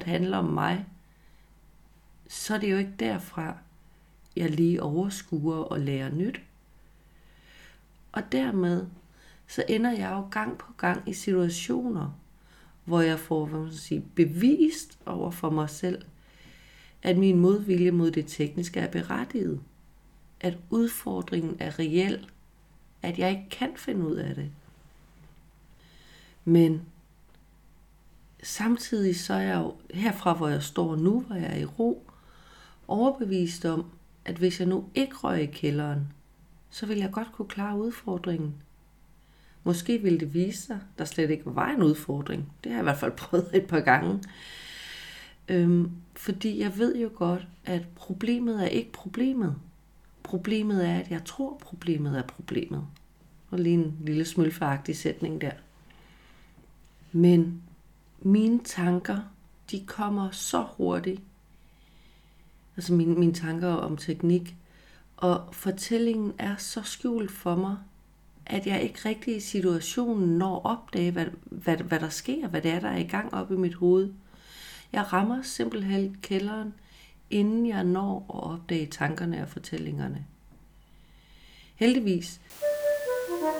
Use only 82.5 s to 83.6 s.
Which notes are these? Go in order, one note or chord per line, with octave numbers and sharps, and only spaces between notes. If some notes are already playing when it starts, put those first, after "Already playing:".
D5
D5
B4
F4
D#4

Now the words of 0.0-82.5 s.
handler om mig, så er det jo ikke derfra, jeg lige overskuer og lærer nyt. Og dermed så ender jeg jo gang på gang i situationer, hvor jeg får hvad man sige, bevist over for mig selv, at min modvilje mod det tekniske er berettiget. At udfordringen er reel. At jeg ikke kan finde ud af det. Men samtidig så er jeg jo herfra, hvor jeg står nu, hvor jeg er i ro, overbevist om, at hvis jeg nu ikke røg i kælderen, så vil jeg godt kunne klare udfordringen. Måske ville det vise sig, der slet ikke var en udfordring. Det har jeg i hvert fald prøvet et par gange. Øhm, fordi jeg ved jo godt, at problemet er ikke problemet. Problemet er, at jeg tror, problemet er problemet. Og lige en lille smølfagtig sætning der. Men mine tanker, de kommer så hurtigt. Altså mine, mine tanker om teknik. Og fortællingen er så skjult for mig, at jeg ikke rigtig i situationen når at opdage, hvad, hvad, hvad der sker, hvad det er, der er i gang op i mit hoved. Jeg rammer simpelthen kælderen, inden jeg når at opdage tankerne og fortællingerne. Heldigvis,